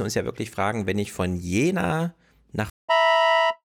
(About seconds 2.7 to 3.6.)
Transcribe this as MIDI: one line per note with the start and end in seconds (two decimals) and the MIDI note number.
2.89 3.50 76
2.89 3.50 82
2.89 3.50 83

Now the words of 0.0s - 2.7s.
uns ja wirklich fragen, wenn ich von Jena nach